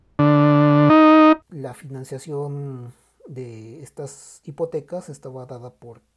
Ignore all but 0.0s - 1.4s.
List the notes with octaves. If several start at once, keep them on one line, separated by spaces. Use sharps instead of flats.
D3
D#4